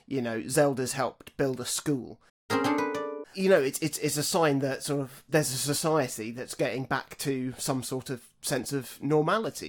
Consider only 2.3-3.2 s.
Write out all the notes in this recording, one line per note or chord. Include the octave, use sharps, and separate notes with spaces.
C4 C#4 G#4 A#4
C4 D4 G#4 A4
B4
D5